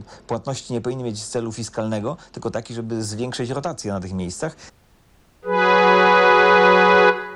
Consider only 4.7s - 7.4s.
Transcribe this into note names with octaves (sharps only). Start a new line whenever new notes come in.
F#3 G#4 B4